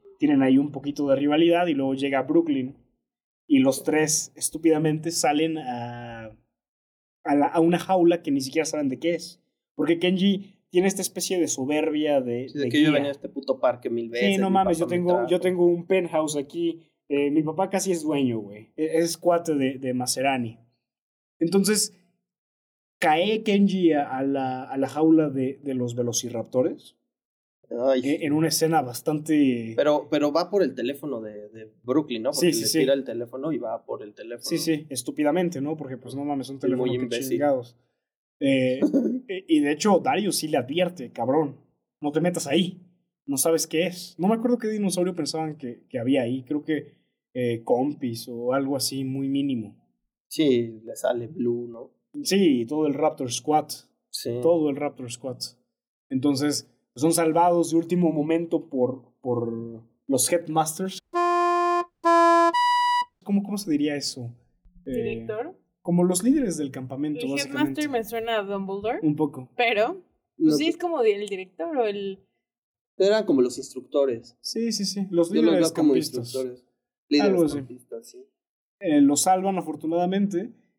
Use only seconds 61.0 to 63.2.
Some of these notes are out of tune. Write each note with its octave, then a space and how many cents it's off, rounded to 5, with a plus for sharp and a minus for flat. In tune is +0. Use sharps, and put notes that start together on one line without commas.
F4 +0
E4 +45
B5 -20